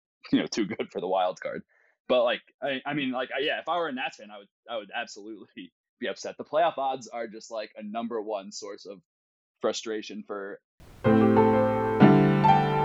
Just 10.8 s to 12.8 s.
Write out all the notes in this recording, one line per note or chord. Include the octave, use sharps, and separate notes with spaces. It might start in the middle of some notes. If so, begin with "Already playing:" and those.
A2 A3 C4 C5
G4
A4
C5
D3 G3 E4
A5
G5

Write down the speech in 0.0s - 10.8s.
you know, too good for the wild card. But like, I, I mean, like, yeah, if I were a Nats fan, I would, I would absolutely be upset. The playoff odds are just like a number one source of frustration for